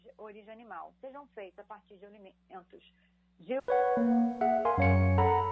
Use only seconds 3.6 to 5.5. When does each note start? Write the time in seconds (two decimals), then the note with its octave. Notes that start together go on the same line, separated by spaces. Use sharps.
3.68 B4 C#5 F#5
3.97 A#3
4.41 G#4 E5 F#5
4.65 A#4 F5 G#5 C6
4.78 F#2 C#5 C#7
5.18 A4 F#5 A#5 B5